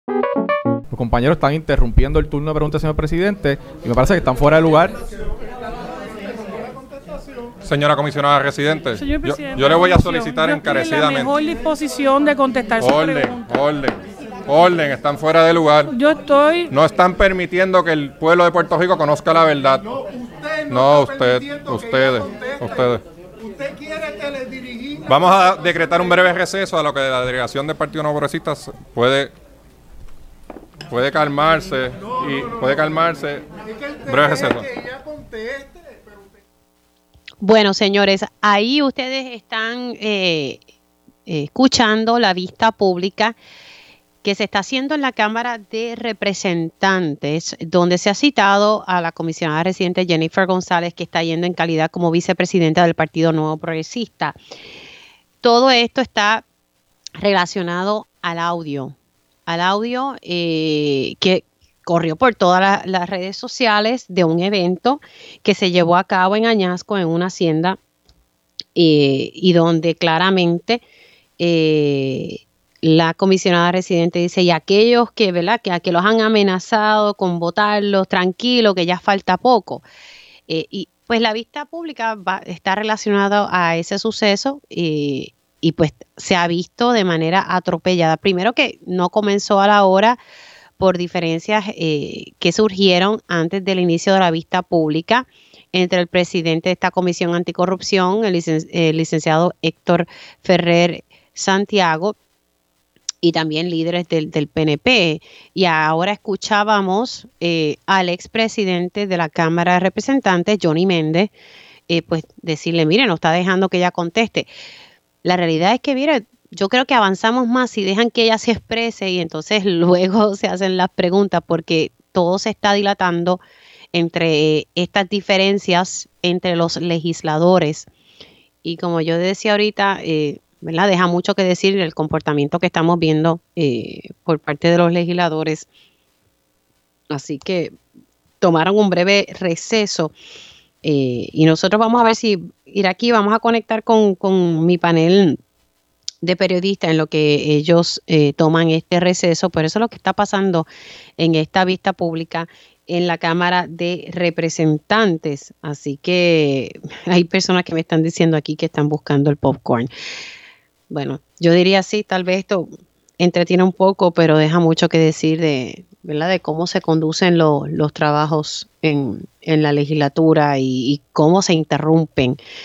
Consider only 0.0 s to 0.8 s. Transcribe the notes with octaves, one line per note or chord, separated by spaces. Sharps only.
B3 G4 G#4 G5
B4 C#5 D5
F#3 A3 C#4
D5 C#6
A#2 C#4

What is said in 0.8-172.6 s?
Los compañeros están interrumpiendo el turno de preguntas del señor presidente y me parece que están fuera de lugar. Señora comisionada residente, yo, yo, le voy a solicitar encarecidamente. La mejor disposición de contestar su orden, Orden, orden, están fuera de lugar. Yo estoy. No están permitiendo que el pueblo de Puerto Rico conozca la verdad. No, usted no, usted, ustedes, ustedes. Usted quiere. Vamos a decretar un breve receso a lo que la delegación del Partido Nuevo Progresista puede puede calmarse y puede calmarse. Breve receso. Bueno, señores, ahí ustedes están eh, escuchando la vista pública que se está haciendo en la Cámara de Representantes, donde se ha citado a la comisionada residente Jennifer González, que está yendo en calidad como vicepresidenta del Partido Nuevo Progresista. Todo esto está relacionado al audio, al audio eh, que corrió por todas las redes sociales de un evento que se llevó a cabo en Añasco, en una hacienda, eh, y donde claramente eh, la comisionada residente dice, y aquellos que, ¿verdad? Que, que los han amenazado con votarlos, tranquilo, que ya falta poco. Eh, y pues la vista pública va, está relacionada a ese suceso y, y, pues se ha visto de manera atropellada. Primero que no comenzó a la hora por diferencias eh, que surgieron antes del inicio de la vista pública entre el presidente de esta comisión anticorrupción, el licenciado Héctor Ferrer Santiago, y también líderes del, PNP. Y ahora escuchábamos eh, al expresidente de la Cámara de Representantes, Johnny Méndez, eh, pues decirle, mire, no está dejando que ella conteste. La realidad es que, mire, yo creo que avanzamos más si dejan que ella se exprese y entonces luego se hacen las preguntas porque todo se está dilatando entre estas diferencias entre los legisladores. Y como yo decía ahorita, eh, Deja mucho que decir el comportamiento que estamos viendo eh, por parte de los legisladores. Así que tomaron un breve receso eh, y nosotros vamos a ver si ir aquí, vamos a conectar con, mi panel de periodistas en lo que ellos eh, toman este receso, pero eso es lo que está pasando en esta vista pública en la Cámara de Representantes. Así que hay personas que me están diciendo aquí que están buscando el popcorn. Bueno, yo diría sí, tal vez esto entretiene un poco, pero deja mucho que decir de, ¿verdad? de cómo se conducen los trabajos en, la legislatura y, cómo se interrumpen